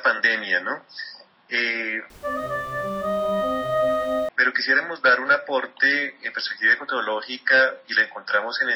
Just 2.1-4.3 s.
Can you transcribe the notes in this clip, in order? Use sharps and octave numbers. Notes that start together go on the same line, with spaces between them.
C4 D5
D#5
C3
D5
C3
G3
G3 D#5
G3
C4
C3
C4
C4